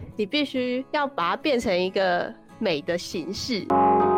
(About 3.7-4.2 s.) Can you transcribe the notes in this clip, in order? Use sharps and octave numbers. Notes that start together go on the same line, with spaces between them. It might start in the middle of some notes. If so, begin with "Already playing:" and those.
Already playing: F#2 C#3 G#3
G#3 D#4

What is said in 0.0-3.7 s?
你必须要把它变成一个美的形式。